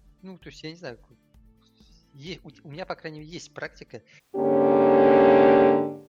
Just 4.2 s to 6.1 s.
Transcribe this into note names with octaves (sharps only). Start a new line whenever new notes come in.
G#2 D3 A#3 C#4 G4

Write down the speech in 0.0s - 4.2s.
Ну, то есть, я не знаю, есть, у меня, по крайней мере, есть практика